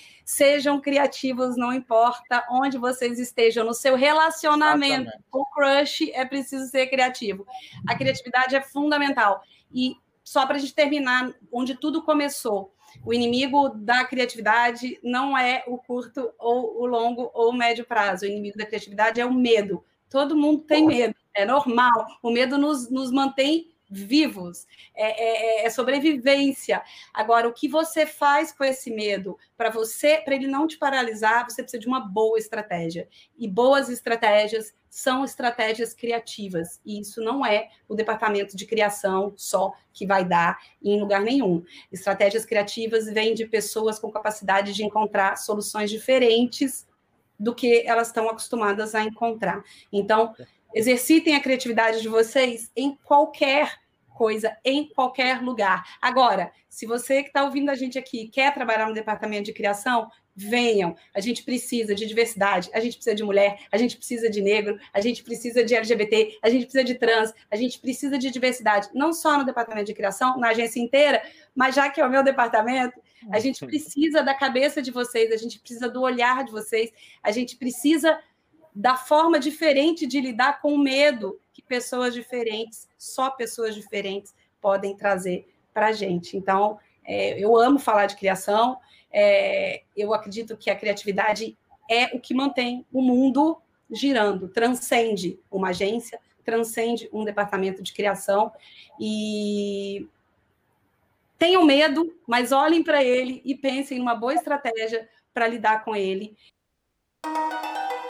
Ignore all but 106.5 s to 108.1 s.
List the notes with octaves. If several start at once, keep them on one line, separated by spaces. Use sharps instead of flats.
D#4
D#4
F#5
A5
G5
B4